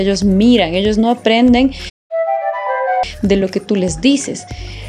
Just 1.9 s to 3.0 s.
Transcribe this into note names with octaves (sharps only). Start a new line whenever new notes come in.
E5
G5
D5
B5
C5
F#5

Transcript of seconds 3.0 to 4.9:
de lo que tú les dices.